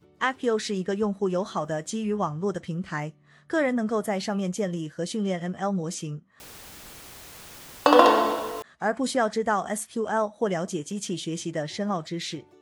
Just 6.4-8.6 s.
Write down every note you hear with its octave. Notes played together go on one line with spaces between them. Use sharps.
D4
B3
F4
A3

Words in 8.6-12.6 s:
而不需要知道 SQL 或了解机器学习的深奥知识。